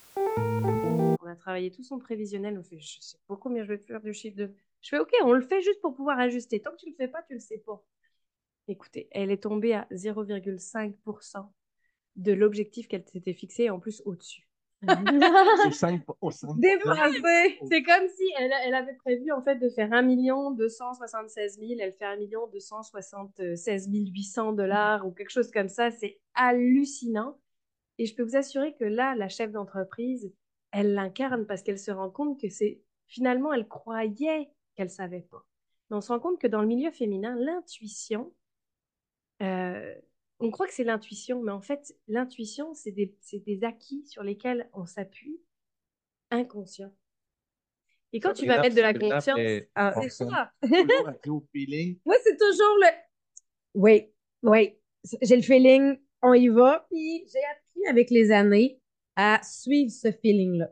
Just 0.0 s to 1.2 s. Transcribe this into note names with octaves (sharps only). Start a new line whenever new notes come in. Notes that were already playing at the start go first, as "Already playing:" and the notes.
G4
A4
A2 A#4
G4
A4
E3 A#3
G4